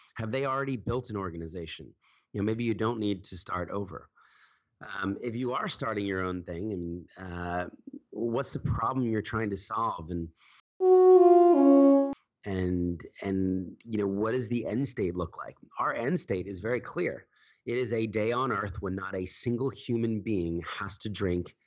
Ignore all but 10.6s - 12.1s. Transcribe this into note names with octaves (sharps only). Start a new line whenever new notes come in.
F#4
F4
C#4